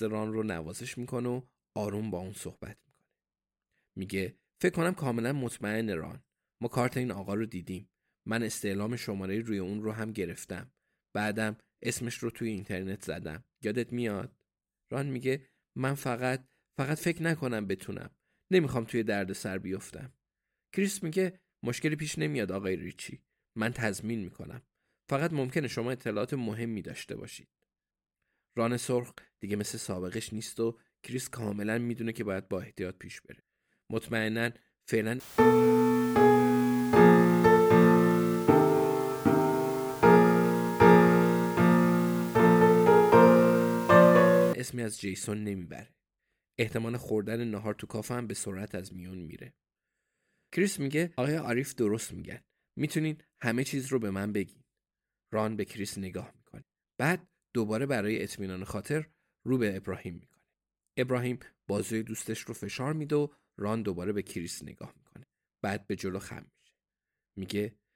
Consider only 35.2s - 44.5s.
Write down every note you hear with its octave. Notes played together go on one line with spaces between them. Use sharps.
B2 A4
B2 G#4
A#2 F3 G#4
A4
A#2 F3
C3 D#3 A4
C3 D#3
A#2 F3 G#4 A#4
A#2 F3 G#4 A#4
A#2 F3
A#2 F3 A4
A4
G#4 A#4
A#2 F3 A#4 C5
A#2 F3 C5 D5
B4 C#5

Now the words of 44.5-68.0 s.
اسمی از جیسون نمی‌بره. احتمال خوردن نهار تو کافه هم به سرعت از میون میره. کریس میگه آقای عریف درست میگن؟ می‌تونین همه چیز رو به من بگین. ران به کریس نگاه می‌کنه. بعد دوباره برای اطمینان خاطر رو به ابراهیم می‌کنه. ابراهیم بازوی دوستش رو فشار میده و ران دوباره به کریس نگاه می‌کنه. بعد به جلو خم میشه. میگه